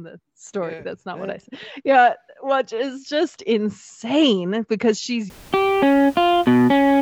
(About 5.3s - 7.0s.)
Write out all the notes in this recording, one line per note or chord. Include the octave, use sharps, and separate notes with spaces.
G4
C#4
F4
B2
C#4